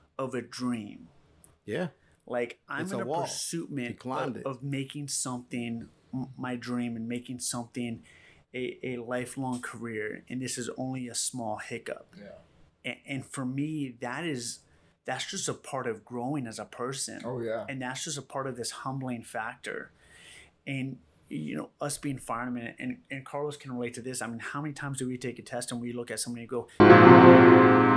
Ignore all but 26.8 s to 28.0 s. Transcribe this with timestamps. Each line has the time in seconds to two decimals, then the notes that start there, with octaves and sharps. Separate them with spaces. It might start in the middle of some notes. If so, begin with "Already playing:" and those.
Already playing: G#2 F3 C4 F#4
26.90 A#2
27.06 C3
27.22 C3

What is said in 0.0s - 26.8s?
of a dream. Yeah. Like I'm It's in a a, pursuitment of, of making something my dream and making something a, a lifelong career, and this is only a small hiccup. Yeah. And, and for me, that is that's just a part of growing as a person. Oh yeah. and that's just a part of this humbling factor and you know us being firemen and, and carlos can relate to this i mean how many times do we take a test and we look at somebody and go